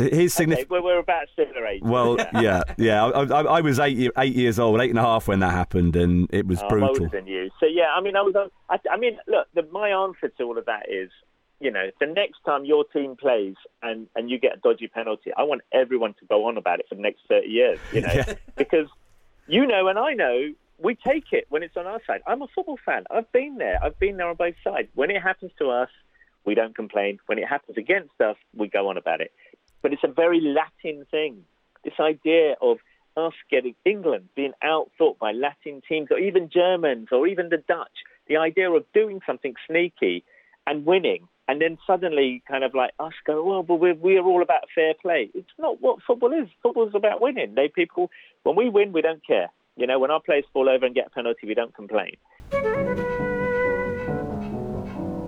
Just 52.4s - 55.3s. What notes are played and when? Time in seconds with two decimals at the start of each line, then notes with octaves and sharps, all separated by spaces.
52.52 G1 C#5
52.64 A4
52.74 F#2 C#3 E3 G3 C#5
52.86 B4
52.96 A1 B4
53.19 G2 D3 A3
53.41 G1
53.63 G2 F#3 C#4
53.85 F#1
54.07 E2 D3 A3 C#4
54.29 C#2
54.51 B2 A3
54.74 G1
54.96 F#2 E3 B3 D4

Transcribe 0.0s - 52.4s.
His significant. Okay, well, we're about similar age. Well, yeah, yeah. I, I, I, was eight eight years old, eight and a half when that happened, and it was oh, brutal. I'm older than you, so yeah. I mean, I was. I, I mean, look. The, my answer to all of that is you know, the next time your team plays and, and you get a dodgy penalty, I want everyone to go on about it for the next 30 years, you know, yeah. because you know and I know we take it when it's on our side. I'm a football fan. I've been there. I've been there on both sides. When it happens to us, we don't complain. When it happens against us, we go on about it. But it's a very Latin thing. This idea of us getting England being outthought by Latin teams or even Germans or even the Dutch. The idea of doing something sneaky and winning and then suddenly kind of like us go, well, but we're, we're all about fair play. It's not what football is. Football is about winning. They people, when we win, we don't care. You know, when our players fall over and get a penalty, we don't complain.